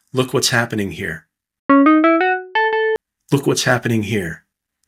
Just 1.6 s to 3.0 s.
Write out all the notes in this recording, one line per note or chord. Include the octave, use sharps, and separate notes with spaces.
C#4
D#4
E4
F#4
A4
A4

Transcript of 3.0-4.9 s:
Look what's happening here.